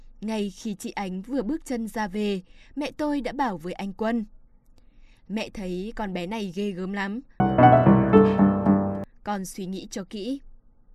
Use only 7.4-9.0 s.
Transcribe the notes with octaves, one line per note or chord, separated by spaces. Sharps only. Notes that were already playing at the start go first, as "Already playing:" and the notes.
Already playing: C2 F#5
B2 F#5
E5
C2
G2 A4
G2
G2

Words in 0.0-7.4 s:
ngay khi chị Ánh vừa bước chân ra về, mẹ tôi đã bảo với anh Quân. Mẹ thấy con bé này ghê gớm lắm,